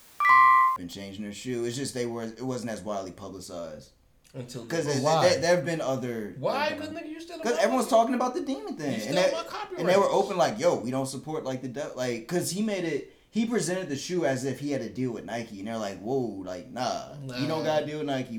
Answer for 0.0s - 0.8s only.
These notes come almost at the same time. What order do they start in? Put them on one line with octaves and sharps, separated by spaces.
D6 B6 C6